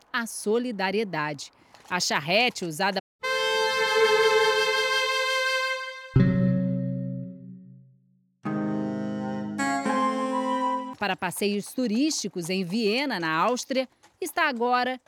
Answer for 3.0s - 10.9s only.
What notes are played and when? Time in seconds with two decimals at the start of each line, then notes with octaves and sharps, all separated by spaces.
3.24 A4 C5
6.16 C3 F#3
8.45 G#2 C3 D#3
9.59 C#4 F5
9.86 A3 C4 G#5 C6
10.31 B5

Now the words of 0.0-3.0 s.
a solidariedade. A charrete, usada